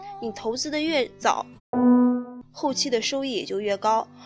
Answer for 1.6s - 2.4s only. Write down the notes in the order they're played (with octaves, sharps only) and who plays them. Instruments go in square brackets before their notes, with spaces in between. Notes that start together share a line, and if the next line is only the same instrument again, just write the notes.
[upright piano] B3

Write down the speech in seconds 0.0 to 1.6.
你投资的越早。